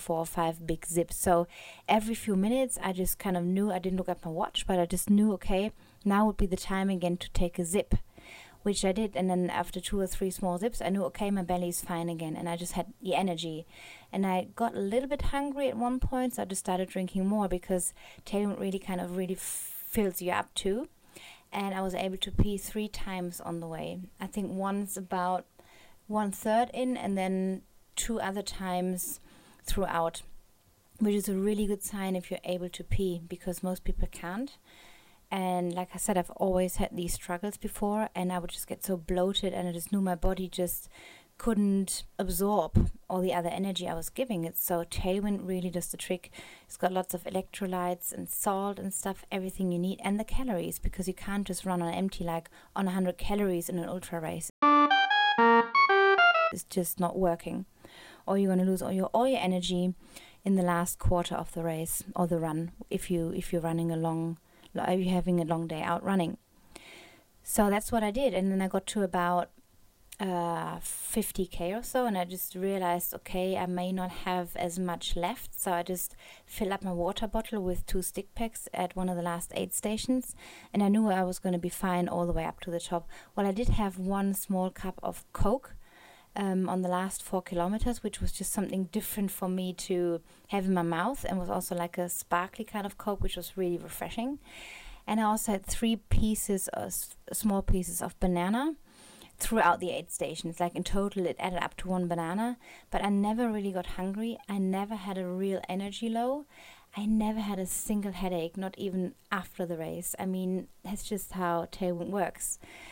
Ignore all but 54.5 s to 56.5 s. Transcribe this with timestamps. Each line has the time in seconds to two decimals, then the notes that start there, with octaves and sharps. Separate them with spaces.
54.62 D4
54.91 G5
55.10 G#5
55.38 A#3
55.75 C#6
55.89 G4
56.18 F5
56.34 E5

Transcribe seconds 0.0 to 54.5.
four or five big zips so every few minutes I just kind of knew I didn't look at my watch but I just knew okay now would be the time again to take a zip which I did. And then after two or three small zips, I knew, okay, my belly's fine again. And I just had the energy. And I got a little bit hungry at one point, so I just started drinking more because Tailwind really kind of really fills you up too. And I was able to pee three times on the way. I think once about one third in, and then two other times throughout, which is a really good sign if you're able to pee because most people can't. And like I said, I've always had these struggles before, and I would just get so bloated, and I just knew my body just couldn't absorb all the other energy I was giving it. So Tailwind really does the trick. It's got lots of electrolytes and salt and stuff, everything you need, and the calories because you can't just run on empty like on 100 calories in an ultra race.